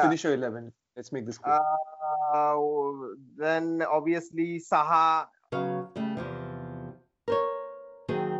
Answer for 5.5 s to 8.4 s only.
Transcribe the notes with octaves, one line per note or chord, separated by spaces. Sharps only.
C#3 F#3 B3 F5
C#3 G3 A3
E2 C3 F3
A#4 C5 C#5
D#3 F#3 A#3 C4 G#4